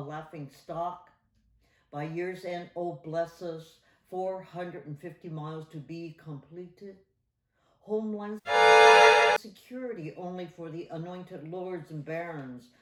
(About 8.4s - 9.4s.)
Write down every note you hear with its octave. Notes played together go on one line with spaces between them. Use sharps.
A4 B4 D5 F5 G#5 A#5